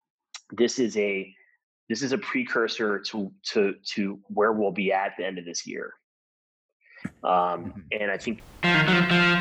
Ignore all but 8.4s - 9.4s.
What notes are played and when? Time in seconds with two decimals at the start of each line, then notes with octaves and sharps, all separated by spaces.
8.64 F3
8.74 D#3
8.88 F#3
8.93 F3
9.11 F3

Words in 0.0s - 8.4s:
this is a this is a precursor to to to where we'll be at the end of this year. Um, mm-hmm. and I think